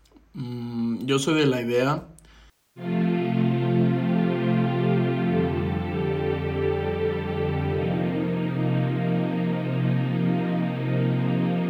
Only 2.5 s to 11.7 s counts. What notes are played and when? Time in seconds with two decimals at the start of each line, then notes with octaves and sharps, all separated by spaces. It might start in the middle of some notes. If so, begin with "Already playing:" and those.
2.75 C3 F3 A3 F4
3.98 G4
5.21 F2 D3 G3 A4
5.82 G4
7.67 C3 F3 A#3 D#4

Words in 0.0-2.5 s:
mmm, yo soy de la idea